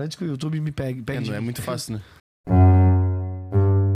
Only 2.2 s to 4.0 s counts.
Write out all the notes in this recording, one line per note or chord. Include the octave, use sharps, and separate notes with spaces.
F#2
G2